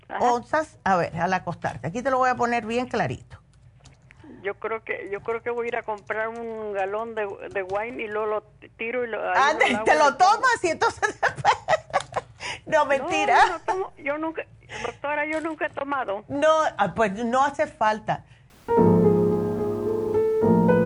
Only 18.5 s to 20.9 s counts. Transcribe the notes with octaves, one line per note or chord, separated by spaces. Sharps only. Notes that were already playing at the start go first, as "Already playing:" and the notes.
A#4
A#1 G#2 F3 G#3 A4
G#4
G#4
G#4
A4
A4
A#1 A2 F3 A#4
B4